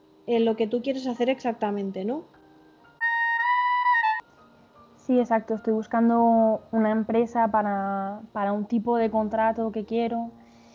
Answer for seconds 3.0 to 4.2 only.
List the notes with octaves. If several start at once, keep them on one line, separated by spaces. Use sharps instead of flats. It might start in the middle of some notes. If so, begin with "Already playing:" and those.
A#5
A#5
B5
B5
A#5
A5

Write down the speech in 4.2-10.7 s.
Sí, exacto. Estoy buscando una empresa para, para un tipo de contrato que quiero.